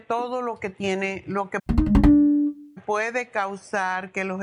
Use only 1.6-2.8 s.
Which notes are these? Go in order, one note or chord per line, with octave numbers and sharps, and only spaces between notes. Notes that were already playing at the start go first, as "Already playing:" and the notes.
A#3
D#4
G#3
C#4
D4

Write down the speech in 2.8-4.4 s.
puede causar que los